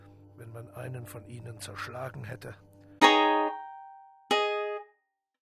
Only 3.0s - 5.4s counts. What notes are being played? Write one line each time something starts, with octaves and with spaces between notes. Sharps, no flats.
D#4 G#4 C#5 G5 A#5
G#4 D#5